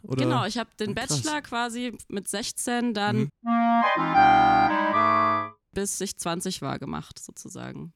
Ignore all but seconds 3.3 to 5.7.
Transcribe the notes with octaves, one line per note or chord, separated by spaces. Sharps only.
A#3
B4 D5 D#5 G5 G#5 C6
E3 G#3 C4 D#4 F4
C2 B2 B3 D4 F5 G5
G3 G#3 D#4 E4
G#2 A3 G#4 B5 C#6 D6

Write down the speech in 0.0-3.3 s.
Oder? genau, ich habe den Oh. Bachelor quasi mit 16 dann Mhm.